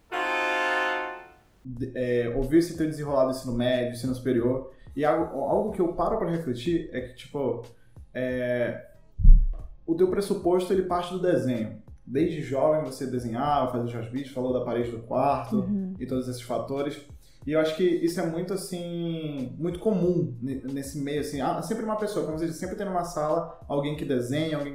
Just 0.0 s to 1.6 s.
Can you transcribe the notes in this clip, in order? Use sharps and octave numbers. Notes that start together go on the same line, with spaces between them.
C4 D#4 F4 F#4 A4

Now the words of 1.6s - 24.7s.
é, ouviu esse teu desenrolado ensino médio, ensino superior, e algo, algo que eu paro para refletir é que, tipo, é, o teu pressuposto ele parte do desenho. Desde jovem você desenhava, fazia os rasbitos, falou da parede do quarto Uhum. e todos esses fatores. E eu acho que isso é muito assim, muito comum ne- nesse meio assim. Há sempre uma pessoa, como você disse, sempre tem numa sala alguém que desenha, alguém